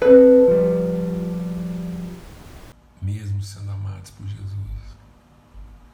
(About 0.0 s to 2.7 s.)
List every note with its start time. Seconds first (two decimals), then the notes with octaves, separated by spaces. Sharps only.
0.02 C4 A4 B4
0.48 F3 G3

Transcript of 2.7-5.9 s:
mesmo sendo amados por Jesus,